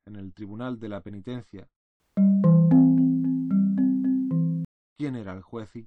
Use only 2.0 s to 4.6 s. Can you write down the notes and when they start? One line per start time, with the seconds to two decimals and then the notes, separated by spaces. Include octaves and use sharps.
2.17 G3
2.44 E3
2.71 C4
2.98 C4
3.25 C4
3.51 G3
3.78 C4
4.05 C4
4.31 E3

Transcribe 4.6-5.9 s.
¿quién era el juez y